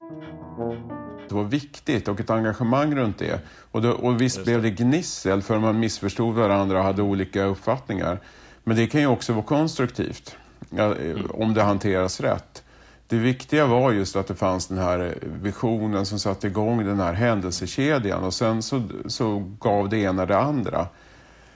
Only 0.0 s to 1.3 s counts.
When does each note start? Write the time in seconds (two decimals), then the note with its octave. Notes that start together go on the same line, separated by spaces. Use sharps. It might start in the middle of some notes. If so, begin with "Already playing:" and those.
Already playing: E4
0.09 D#3
0.26 E2
0.42 E2
0.58 A#2 B3
0.74 A#2
0.90 D4
1.06 G#3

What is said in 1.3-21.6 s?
det var viktigt och ett engagemang runt det. Och, då, och visst det. blev det gnissel för man missförstod varandra och hade olika uppfattningar. Men det kan ju också vara konstruktivt, mm. om det hanteras rätt. Det viktiga var just att det fanns den här visionen som satte igång den här händelsekedjan och sen så, så gav det ena det andra.